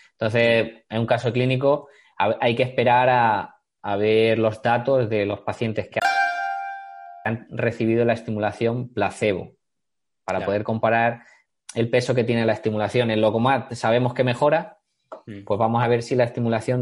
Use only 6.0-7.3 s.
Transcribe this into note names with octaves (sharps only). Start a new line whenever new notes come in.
F5 G5